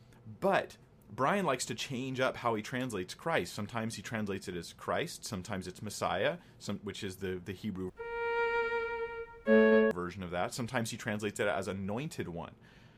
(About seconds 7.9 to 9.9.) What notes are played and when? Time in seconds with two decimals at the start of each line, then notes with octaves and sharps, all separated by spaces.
8.02 A#4
9.47 A3 C#5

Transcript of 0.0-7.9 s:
But Brian likes to change up how he translates Christ. Sometimes he translates it as Christ, sometimes it's Messiah, some, which is the, the Hebrew